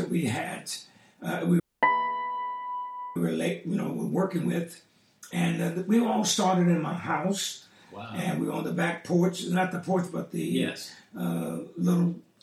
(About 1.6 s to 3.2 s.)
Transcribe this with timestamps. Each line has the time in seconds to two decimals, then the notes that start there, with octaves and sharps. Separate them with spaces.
1.83 B5